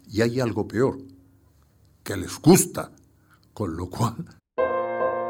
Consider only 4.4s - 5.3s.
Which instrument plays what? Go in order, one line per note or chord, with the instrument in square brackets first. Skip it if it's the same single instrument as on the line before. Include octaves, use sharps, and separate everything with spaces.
[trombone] A#2 [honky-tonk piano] C5
[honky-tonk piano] C5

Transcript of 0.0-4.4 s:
Y hay algo peor, que les gusta con lo cual,